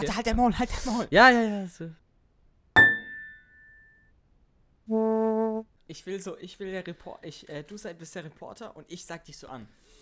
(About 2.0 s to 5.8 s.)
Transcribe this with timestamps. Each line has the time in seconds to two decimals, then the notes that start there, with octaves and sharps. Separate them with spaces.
2.76 A6
4.88 A3